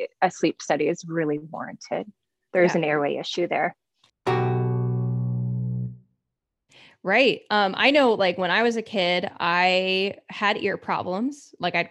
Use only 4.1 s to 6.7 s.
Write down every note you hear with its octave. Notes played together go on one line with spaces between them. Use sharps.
B1 B2 F#4 G4 A#5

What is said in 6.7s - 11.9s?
Right. Um, I know like when I was a kid, I had ear problems. Like I had